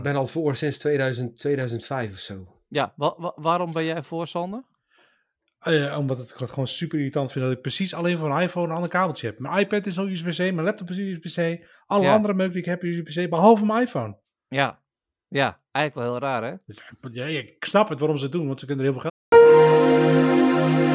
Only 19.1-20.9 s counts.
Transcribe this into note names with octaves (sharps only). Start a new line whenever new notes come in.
D#3 C4 F4 A#4